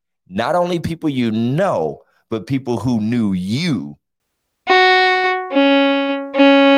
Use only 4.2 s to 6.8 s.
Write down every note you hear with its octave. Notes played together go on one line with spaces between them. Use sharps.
F#4
C#4
C#4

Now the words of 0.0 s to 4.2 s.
not only people you know, but people who knew you